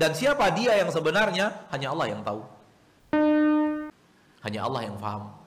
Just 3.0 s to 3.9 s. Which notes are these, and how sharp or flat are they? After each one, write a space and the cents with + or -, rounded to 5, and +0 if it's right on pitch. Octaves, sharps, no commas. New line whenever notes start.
D#4 -45